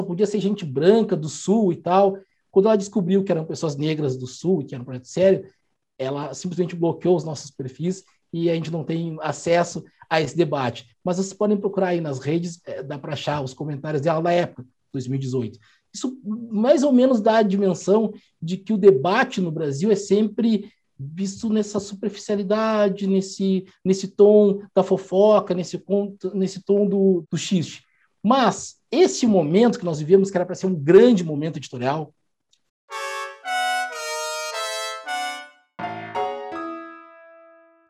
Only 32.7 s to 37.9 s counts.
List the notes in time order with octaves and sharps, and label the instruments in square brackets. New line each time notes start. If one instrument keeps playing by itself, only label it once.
[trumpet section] G4 A4 C#5
C4 E5 F#5
A#4 D#5
A4 C5 E5
C4 D4 F#5
[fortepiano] A1 F5
G#4 C#5 F#5 A#5
E4 D#6